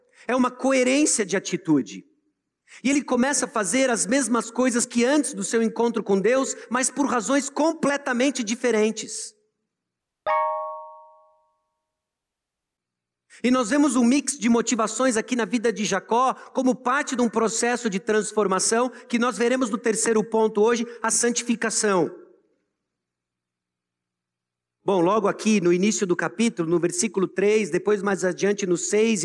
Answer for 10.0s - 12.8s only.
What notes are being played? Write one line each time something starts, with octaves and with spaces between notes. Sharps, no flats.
D#5 G#5 A#5 C#6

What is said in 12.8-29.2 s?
E nós vemos um mix de motivações aqui na vida de Jacó, como parte de um processo de transformação, que nós veremos no terceiro ponto hoje, a santificação. Bom, logo aqui no início do capítulo, no versículo 3, depois mais adiante no 6